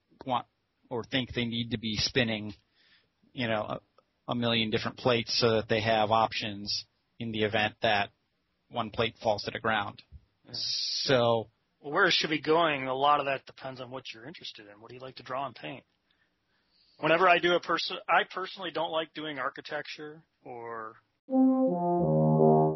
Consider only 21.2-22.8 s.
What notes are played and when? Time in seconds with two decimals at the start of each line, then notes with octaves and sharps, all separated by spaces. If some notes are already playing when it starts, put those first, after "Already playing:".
21.31 C4
21.68 F3
22.00 D#2
22.37 D#2